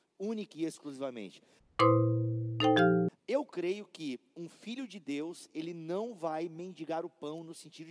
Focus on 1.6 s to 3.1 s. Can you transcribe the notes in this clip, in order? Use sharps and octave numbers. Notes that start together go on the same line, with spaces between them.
A#2 E4 B4 C5 C6 D#6
D#4 A4 C5 G5
F3 G4 F5 F6